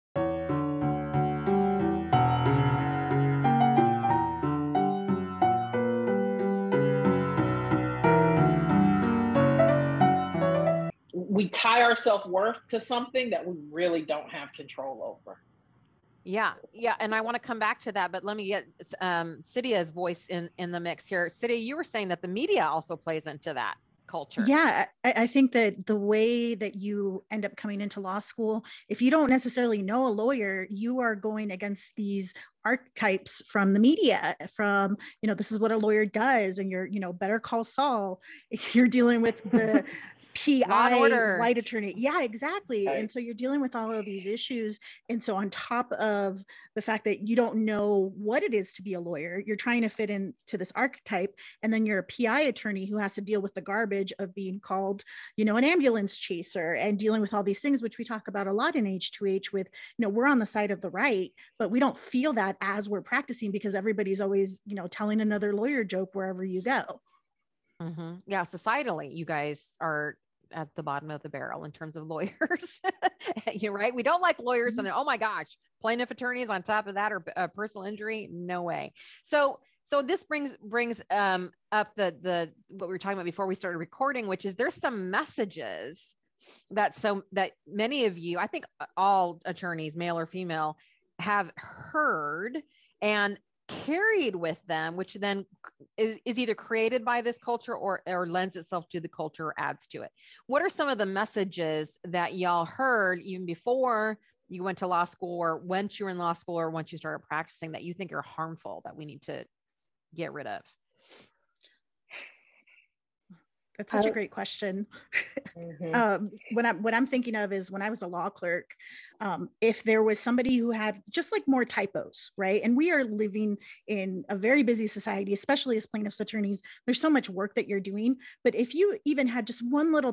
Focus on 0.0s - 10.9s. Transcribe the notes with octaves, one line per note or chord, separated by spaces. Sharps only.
E2 C#5
D3
D2
D2
G3
E2
E1 F#5
C#3
F#1
C#3
A#3 G5
F#5
A#2 G5
G5
E2 A#5
D3
G3 F#5
F#2
A#2 F#5
A#3 B4
G3 B4
G3
C#3 B4
F#2
B1
B1
E3 A#4
D2
G2
A#3
F#1 C#5
E5
F#1 D5
F#2 F#5
E3
C#5
D5
E5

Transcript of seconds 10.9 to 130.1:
we tie our self-worth to something that we really don't have control over. Yeah, yeah, and I want to come back to that, but let me get um, Cydia's voice in in the mix here. Cydia, you were saying that the media also plays into that culture. Yeah, I, I, think that the way that you end up coming into law school, if you don't necessarily know a lawyer, you are going against these archetypes from the media from you know this is what a lawyer does and you're you know better call saul you're dealing with the PI white attorney. Yeah, exactly. Right. And so you're dealing with all of these issues. And so on top of the fact that you don't know what it is to be a lawyer, you're trying to fit into this archetype. And then you're a PI attorney who has to deal with the garbage of being called, you know, an ambulance chaser and dealing with all these things, which we talk about a lot in H2H with, you know, we're on the side of the right, but we don't feel that as we're practicing because everybody's always, you know, telling another lawyer joke wherever you go. Mm-hmm. Yeah, societally, you guys are at the bottom of the barrel in terms of lawyers. You're right. We don't like lawyers, and mm-hmm. oh my gosh, plaintiff attorneys on top of that or uh, personal injury. No way. So, so this brings brings um, up the the what we were talking about before we started recording, which is there's some messages that so that many of you, I think all attorneys, male or female, have heard and carried with them, which then is, is either created by this culture or, or lends itself to the culture or adds to it. What are some of the messages that y'all heard even before you went to law school or once you were in law school or once you started practicing that you think are harmful that we need to get rid of? That's such a great question. Mm-hmm. um, what I'm what I'm thinking of is when I was a law clerk, um, if there was somebody who had just like more typos, right? And we are living in a very busy society, especially as plaintiffs attorneys. There's so much work that you're doing, but if you even had just one little